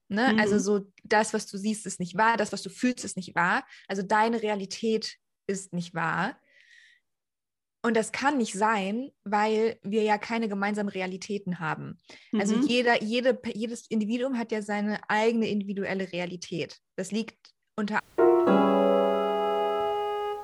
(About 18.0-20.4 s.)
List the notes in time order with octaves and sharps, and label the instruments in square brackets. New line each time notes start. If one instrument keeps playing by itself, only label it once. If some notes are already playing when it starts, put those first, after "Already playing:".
[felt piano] F4 F#4 A#4 [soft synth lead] E5
[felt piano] G3 C#4 [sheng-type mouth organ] G#4 [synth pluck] B4 C#5 E6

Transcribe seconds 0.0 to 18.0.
Ne? Mhm. Also so, das, was du siehst, ist nicht wahr, das, was du fühlst, ist nicht wahr. Also deine Realität ist nicht wahr. Und das kann nicht sein, weil wir ja keine gemeinsamen Realitäten haben. Also mhm. Also jeder, jede, jedes Individuum hat ja seine eigene individuelle Realität. Das liegt unter